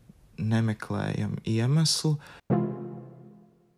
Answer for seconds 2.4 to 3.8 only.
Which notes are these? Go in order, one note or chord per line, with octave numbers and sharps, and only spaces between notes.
C3 E3 G#3 E4 F4